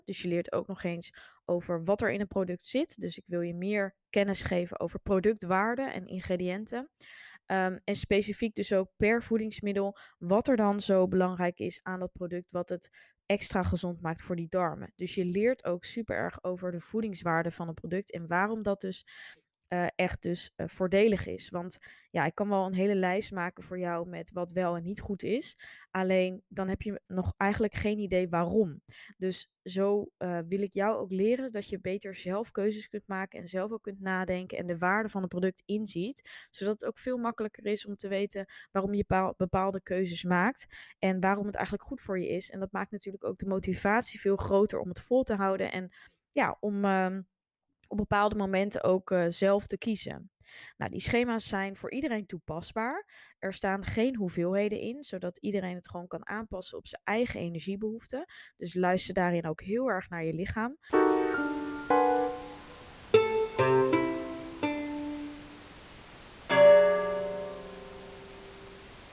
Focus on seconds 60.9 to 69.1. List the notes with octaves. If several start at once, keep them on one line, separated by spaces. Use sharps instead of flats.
D#4 F#4 G4 A4 A#4
D4 F6
D4 A#4 B4 F#5 G#5 C6
A4
C3
E4
D4
C3 F#3 G#4 D5